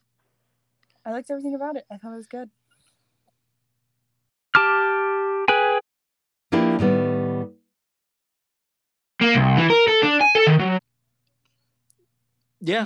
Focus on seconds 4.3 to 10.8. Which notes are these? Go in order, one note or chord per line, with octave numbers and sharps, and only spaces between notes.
G4 A5 D6 F6
G#4 B4 G5 G#5
F3 A#3 D4 E4 G4
A2 D#3 G3 B3
A#3
C2
E3
A#4
A4
D4
G#5
A4
D#3
F#3